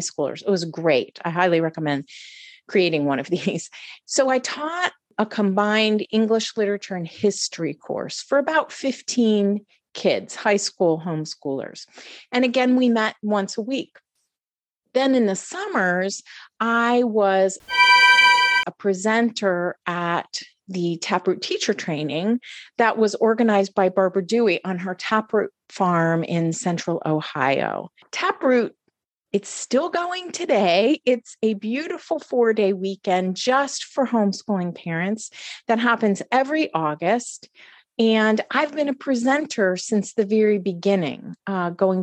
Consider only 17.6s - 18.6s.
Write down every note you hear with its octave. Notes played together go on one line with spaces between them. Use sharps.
B5 G6 D7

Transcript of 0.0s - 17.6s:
schoolers. It was great. I highly recommend creating one of these. So, I taught a combined English literature and history course for about 15 kids, high school homeschoolers. And again, we met once a week. Then in the summers, I was